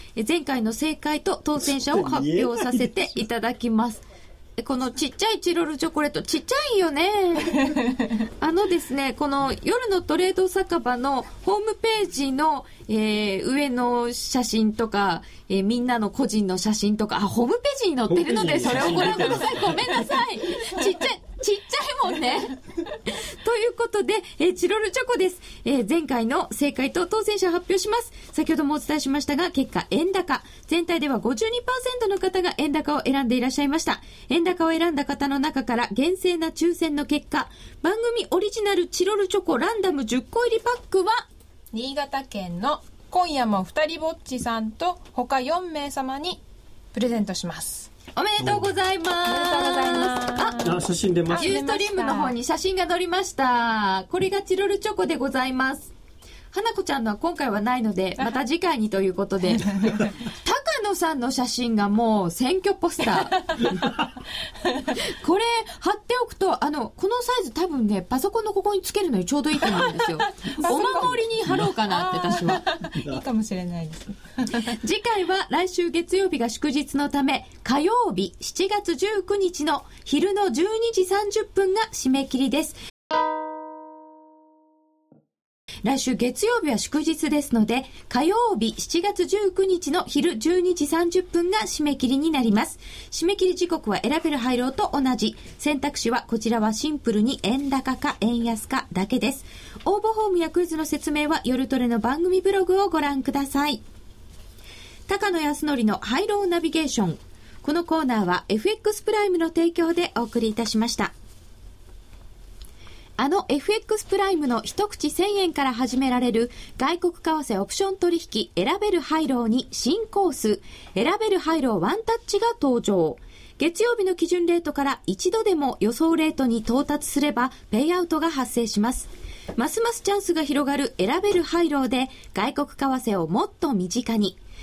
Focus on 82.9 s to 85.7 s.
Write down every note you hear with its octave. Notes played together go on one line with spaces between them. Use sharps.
D#4 B4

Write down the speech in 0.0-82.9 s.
前回の正解と当選者を発表させていただきます。このちっちゃいチロルチョコレート、ちっちゃいよね。あのですね、この夜のトレード酒場のホームページの、えー、上の写真とか、えー、みんなの個人の写真とか、あ、ホームページに載ってるので、それをご覧ください。ごめんなさい。ちっちゃい、ちっちゃいもんね。ということで、えー、チロルチョコです。えー、前回の正解と当選者発表します。先ほどもお伝えしましたが、結果、円高。全体では52%の方が円高を選んでいらっしゃいました。円高を選んだ方の中から厳正な抽選の結果、番組オリジナルチロルチョコランダム10個入りパックは、新潟県の 今夜も二人ぼっちさんと他4名様に プレゼントします。おめでとうございます。おめでとうございます。あ、写真出ました。ユーストリームの方に写真が載りました。これがチロルチョコでございます。花子ちゃんのは今回はないので、 また次回にということで。高野さんの写真がもう選挙ポスター。これ貼っておくと、あの、このサイズ多分ね、パソコンのここにつけるのにちょうどいいと思うんですよ。お守りに貼ろうかなって私は。いいかもしれないです。次回は来週月曜日が祝日のため、火曜日7月19日の昼の12 時30分が締め切りです。